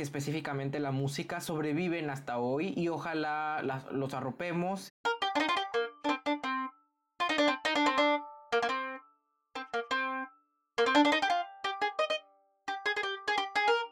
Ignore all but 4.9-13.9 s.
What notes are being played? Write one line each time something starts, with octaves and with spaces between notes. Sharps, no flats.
A#4
G4
D4
D#4
F4
G4
A#3
D4
C4
D4
C4
F4
D#4
D4
C4
D#4
D4
C4
D4
A#3
A#3
C4
C4
A#3
C4
A#3
C4
D4
D4
D#4
G4
F4
G4
G#4
D#5
D#5
G4
G#4
G#4
G4
G#4
G4
G#4
A#4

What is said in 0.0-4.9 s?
y específicamente la música sobreviven hasta hoy y ojalá los arropemos